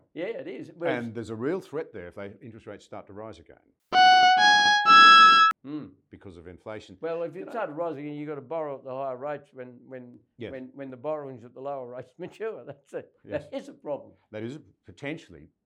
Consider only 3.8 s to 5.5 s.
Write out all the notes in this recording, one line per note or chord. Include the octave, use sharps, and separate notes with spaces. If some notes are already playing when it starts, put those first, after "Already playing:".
F#5
G#5
E6 G#6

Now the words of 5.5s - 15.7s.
Mm. because of inflation. Well, if it started rising again, you've got to borrow at the higher rates when when Yes. when, when the borrowings at the lower rates mature. That's a, Yes. that is a problem. That is potentially